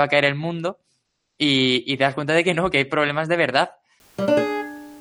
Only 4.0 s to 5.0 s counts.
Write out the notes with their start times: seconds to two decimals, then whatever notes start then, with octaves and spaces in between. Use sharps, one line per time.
4.18 G3
4.28 D4
4.37 G#4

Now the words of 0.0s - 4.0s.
a caer el mundo y, y te das cuenta de que no, que hay problemas de verdad.